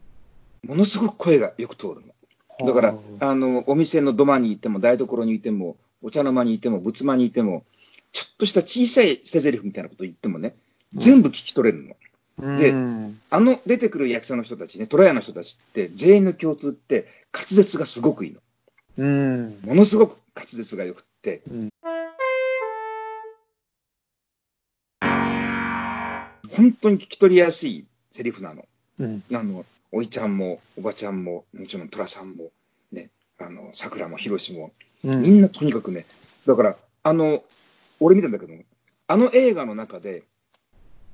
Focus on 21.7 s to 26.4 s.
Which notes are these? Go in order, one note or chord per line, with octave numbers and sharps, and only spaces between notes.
E4
C5
A4
C#2 F#2 C#3 A#3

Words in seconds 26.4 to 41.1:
本当に聞き取りやすいセリフなの。うん。あの、おいちゃんも、おばちゃんも、もちろん虎さんも、ね、あの、桜も、ひろしも、うんみんなとにかくね、だから、あの、俺見たんだけど、あの映画の中で、